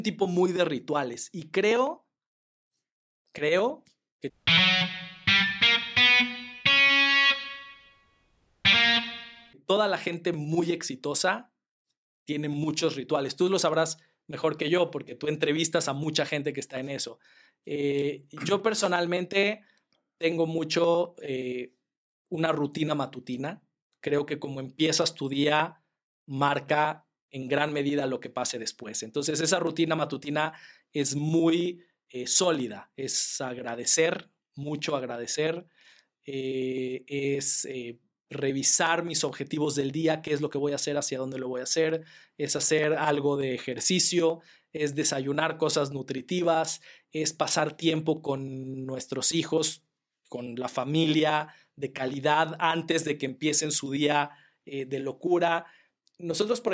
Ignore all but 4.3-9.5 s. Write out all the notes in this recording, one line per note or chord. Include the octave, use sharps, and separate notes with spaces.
E3
F#3
G3
A#3
B3
C#4
G3
A#3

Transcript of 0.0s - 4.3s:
tipo muy de rituales y creo, creo que